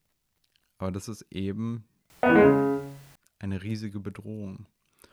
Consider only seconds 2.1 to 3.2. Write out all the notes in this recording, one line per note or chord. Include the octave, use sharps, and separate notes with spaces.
B3
E3
G#3
C#3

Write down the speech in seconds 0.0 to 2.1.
Aber das ist eben